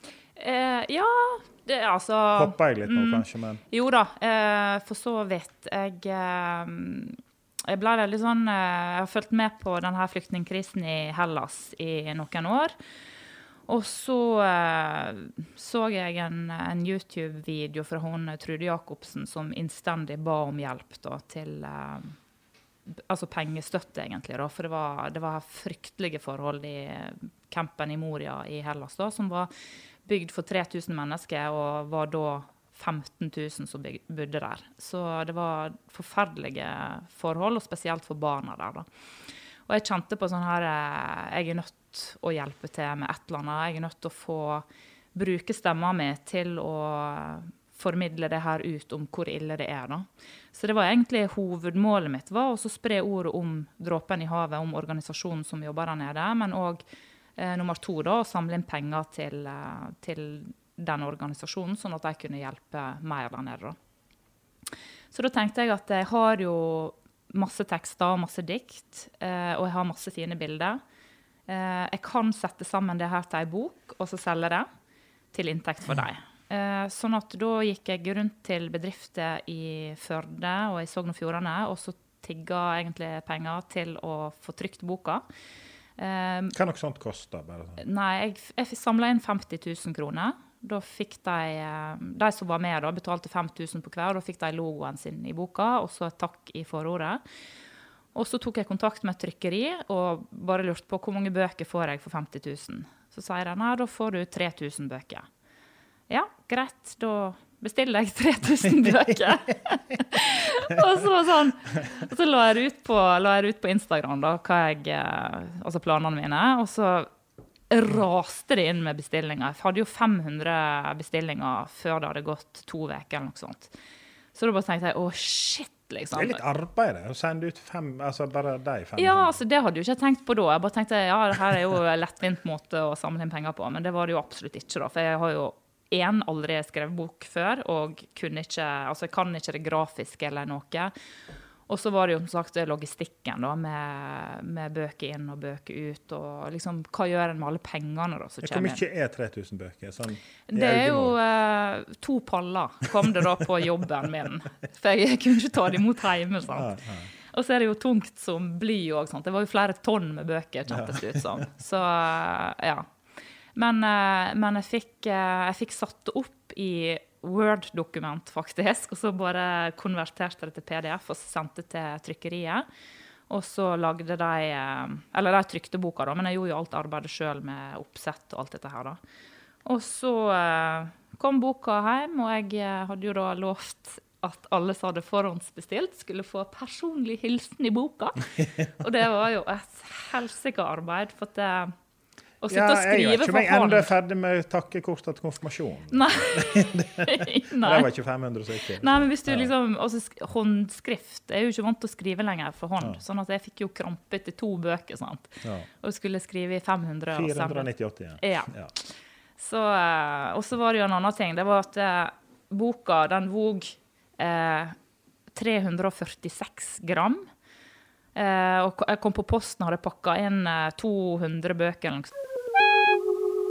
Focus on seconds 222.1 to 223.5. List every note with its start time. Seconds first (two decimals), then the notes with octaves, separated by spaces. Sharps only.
222.12 C#5
222.24 C5
222.36 B4
222.47 A#4
222.54 G5
222.59 G4 A4 G#5
222.87 F#4 G#4